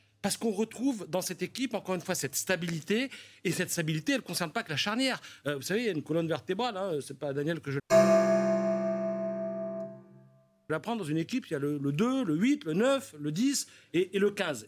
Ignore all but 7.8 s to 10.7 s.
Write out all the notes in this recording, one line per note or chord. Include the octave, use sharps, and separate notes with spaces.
C3 E3 F3 G3 C#4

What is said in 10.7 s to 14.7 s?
l'apprends, dans une équipe, il y a le, le 2, le 8, le 9, le 10 et, et le 15.